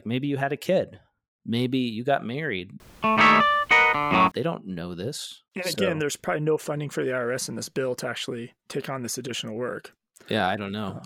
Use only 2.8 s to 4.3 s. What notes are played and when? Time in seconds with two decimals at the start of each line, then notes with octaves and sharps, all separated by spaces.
3.04 A3
3.17 D#2 G3 A3 D#4 C#5 E5
3.40 D5
3.71 A#4 B4 D#5 F#5
3.94 D3
4.11 F#2 A2 D#3 F#3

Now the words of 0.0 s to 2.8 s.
Maybe you had a kid. Maybe you got married.